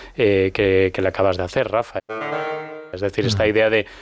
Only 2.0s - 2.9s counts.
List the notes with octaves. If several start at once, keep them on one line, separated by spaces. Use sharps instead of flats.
A2
D3
D#3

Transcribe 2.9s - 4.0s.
Es decir, esta idea de,